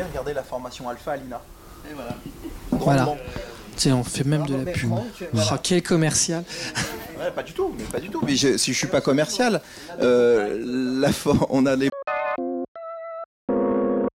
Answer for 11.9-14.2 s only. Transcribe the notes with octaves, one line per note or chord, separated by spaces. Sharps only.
C#5
D5 D#5 F#5 A5 C6 D#6
C4 F4
E5
G#3 B3 C4 F4 A#4 C#5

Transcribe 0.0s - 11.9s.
regarder la formation Alpha à l'INA. voilà. on fait même de la pub. Oh, quel commercial Pas du tout, mais pas du tout. Mais si je suis pas commercial, euh, la on a les